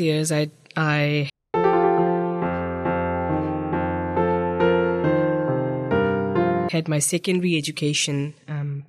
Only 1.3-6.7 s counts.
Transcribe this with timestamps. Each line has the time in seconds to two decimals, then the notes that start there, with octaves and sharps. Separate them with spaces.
1.54 F3 A4
1.64 G4
1.73 F4
1.83 G4
1.98 F3
2.42 F2
2.85 F2
3.29 D#3
3.73 F2
4.16 F3 A4
4.60 F3 A#4
5.04 D#3 C5
5.48 C3
5.91 G2 A#4
6.35 F3 F4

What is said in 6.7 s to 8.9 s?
had my secondary education um,